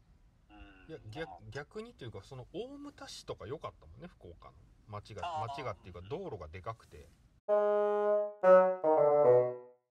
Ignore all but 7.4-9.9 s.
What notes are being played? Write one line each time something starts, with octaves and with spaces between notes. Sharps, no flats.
G#3
F#3
D#3
D3
D3
B2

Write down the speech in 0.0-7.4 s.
うん。いや逆逆にというかその大牟田市とか良かったもんね福岡の街があー。街がっていうか道路がでかくて。